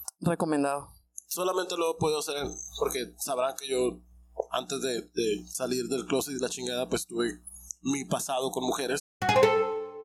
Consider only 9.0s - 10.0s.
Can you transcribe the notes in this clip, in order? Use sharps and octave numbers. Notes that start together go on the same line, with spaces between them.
F#4
G#4
C4
A4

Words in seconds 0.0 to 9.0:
Recomendado. Solamente lo puedo hacer en- porque sabrán que yo, antes de, de salir del closet y la chingada, pues tuve mi pasado con mujeres.